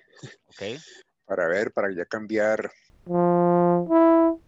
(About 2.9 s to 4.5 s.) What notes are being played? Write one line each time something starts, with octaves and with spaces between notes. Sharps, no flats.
F3
E4